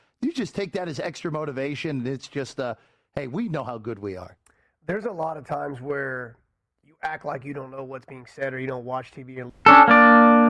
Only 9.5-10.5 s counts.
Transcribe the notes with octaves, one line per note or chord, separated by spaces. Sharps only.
C#4 D4 A4
A#3 D4 D5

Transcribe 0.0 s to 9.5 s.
You just take that as extra motivation. And It's just, uh, hey, we know how good we are. There's a lot of times where you act like you don't know what's being said or you don't watch TV and